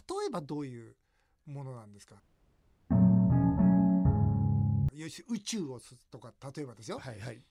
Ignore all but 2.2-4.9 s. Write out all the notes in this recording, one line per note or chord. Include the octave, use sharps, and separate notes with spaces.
A#2 F#3 A3 C4
E1 B2 F3 C#4
F#3 A3 B3 C#4
E2 G#2 C#3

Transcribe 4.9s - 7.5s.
よし宇宙をとか例えばですよ、はいはい。